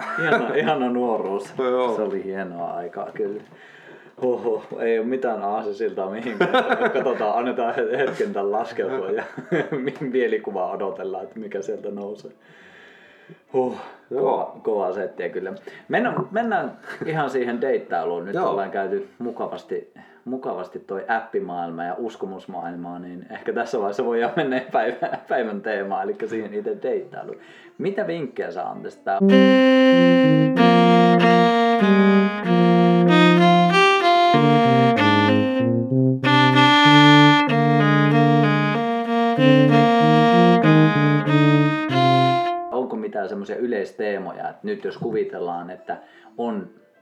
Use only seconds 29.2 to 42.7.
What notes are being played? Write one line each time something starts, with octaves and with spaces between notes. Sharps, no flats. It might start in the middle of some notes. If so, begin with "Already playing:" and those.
Already playing: G3
C4
F3
D#3
F3 A#3
A#3
G3 G#3
F3 A#3
D#4
F4
G4
F4
D3 A#3
C3
G#2 D4
C4
A#2
C3
C3 D4
D4
D3
D3 A#3
G#3
A#3
G#3
A#3
A#3
D3 C4
A#3
D#3
F3
D#3 G#3
D3
D3 D#4
C3 F4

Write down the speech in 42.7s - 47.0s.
Onko mitään semmoisia yleisteemoja, että nyt jos kuvitellaan, että on